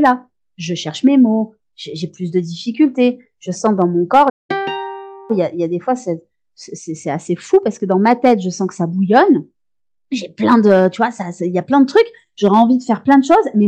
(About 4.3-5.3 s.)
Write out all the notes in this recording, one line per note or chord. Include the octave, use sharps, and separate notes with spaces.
G4
A#5